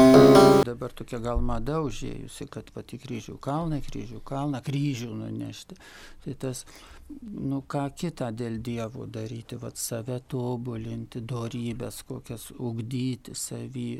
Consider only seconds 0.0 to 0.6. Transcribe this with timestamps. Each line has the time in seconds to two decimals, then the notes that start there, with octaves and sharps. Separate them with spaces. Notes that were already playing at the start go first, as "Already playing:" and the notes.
Already playing: C3
0.14 C#2
0.35 G3